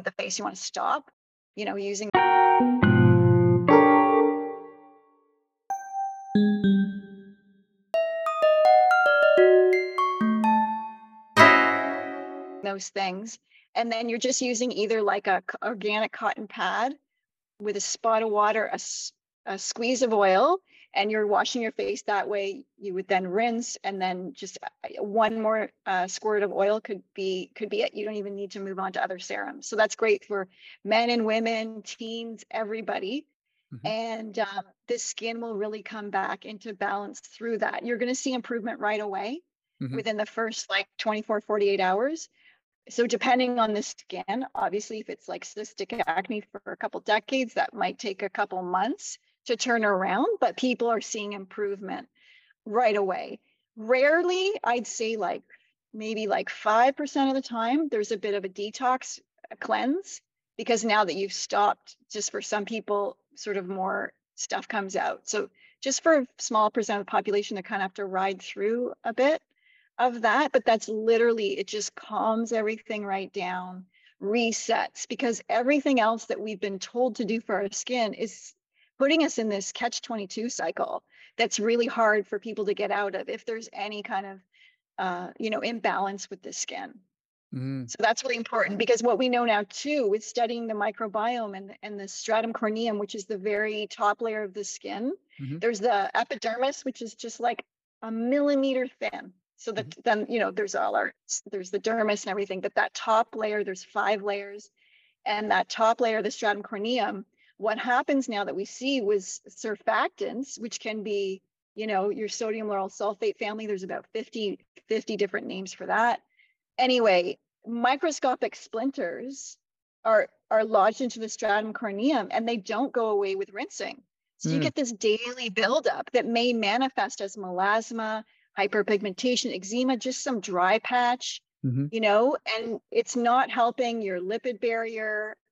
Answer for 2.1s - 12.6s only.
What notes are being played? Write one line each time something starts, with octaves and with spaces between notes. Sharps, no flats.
F#4 A#4 G5
B3
G#2 B2 F3 F#6
D4 G4 A4 A#4 C#5
G5
G#3
G3
E5
D#6
D#5
F#5
F6
D5
D#5
F#4
C7
C#6
A3
A5
C#4 E4 F#4 C5 D#5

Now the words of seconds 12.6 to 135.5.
those things. And then you're just using either like a organic cotton pad with a spot of water, a, a squeeze of oil, and you're washing your face that way you would then rinse and then just uh, one more uh, squirt of oil could be could be it. You don't even need to move on to other serums. So that's great for men and women teens everybody. Mhm. and um, the skin will really come back into balance through that. You're going to see improvement right away Mhm. within the first like 24 48 hours. So depending on the skin obviously if it's like cystic acne for a couple decades that might take a couple months to turn around but people are seeing improvement right away rarely, I'd say like maybe like 5% of the time, there's a bit of a detox a cleanse because now that you've stopped, just for some people, sort of more stuff comes out. So just for a small percent of the population, they kind of have to ride through a bit of that. But that's literally, it just calms everything right down, resets, because everything else that we've been told to do for our skin is putting us in this catch 22 cycle that's really hard for people to get out of if there's any kind of uh, you know imbalance with the skin mm. so that's really important because what we know now too with studying the microbiome and, and the stratum corneum which is the very top layer of the skin mm-hmm. there's the epidermis which is just like a millimeter thin so that mm-hmm. then you know there's all our there's the dermis and everything but that top layer there's five layers and that top layer the stratum corneum what happens now that we see was surfactants, which can be, you know, your sodium lauryl sulfate family. There's about 50, 50 different names for that. Anyway, microscopic splinters are are lodged into the stratum corneum and they don't go away with rinsing. So mm. you hmm. get this daily buildup that may manifest as melasma, hyperpigmentation, eczema, just some dry patch, mm-hmm. you know, and it's not helping your lipid barrier